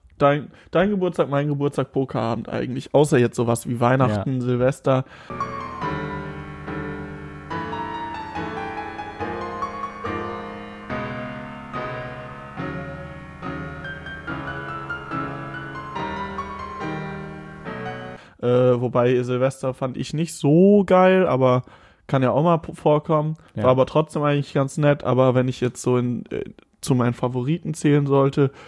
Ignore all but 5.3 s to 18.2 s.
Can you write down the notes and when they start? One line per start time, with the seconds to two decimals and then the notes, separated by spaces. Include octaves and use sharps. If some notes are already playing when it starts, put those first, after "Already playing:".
Already playing: E2 B2 F#3 A3 D6
5.40 C#6
5.60 C6
5.81 D#2 D3 G3 B5
6.67 D#2 D3 G3
7.50 G2 E3 A3 B5
7.72 A#5
7.94 A#5
8.14 A5
8.35 G2 E3 A3 G#5
8.57 G5
8.77 G#5
8.98 G#5
9.19 G#2 F3 A#3 G#5
9.41 C6
9.62 C#6
9.83 C#6
10.04 G#2 F3 A#3 D6
10.90 C#2 B2 G#3 B3
11.73 C#2 B2 G#3 B3 D#6
12.57 D#2 C#3 F#3
13.42 D#2 C#3 F#3 D#6
13.84 G6
14.06 G6
14.27 C#2 C#3 E3 F6
14.47 F#6
14.68 E6
14.90 F6
15.11 C#2 C#3 E3 E6
15.54 F#6
15.75 C6
15.95 D#2 D#3 G3 A#5
16.16 B5
16.38 C#6
16.59 C6
16.80 D#2 D#3 G3 G5
17.65 B2 F#3 A3
17.86 F#5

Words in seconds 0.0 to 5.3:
Dein, dein Geburtstag, mein Geburtstag, Pokerabend eigentlich. Außer jetzt sowas wie Weihnachten, Silvester.